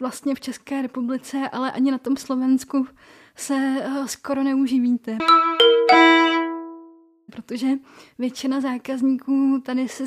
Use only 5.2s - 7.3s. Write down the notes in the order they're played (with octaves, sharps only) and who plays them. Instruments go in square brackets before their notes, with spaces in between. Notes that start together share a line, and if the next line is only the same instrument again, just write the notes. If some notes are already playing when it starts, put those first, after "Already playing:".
Already playing: [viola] E4
[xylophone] E6
A#4
[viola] E4 [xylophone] F#5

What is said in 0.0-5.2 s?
vlastně v České republice, ale ani na tom Slovensku se eh, skoro neuživíte,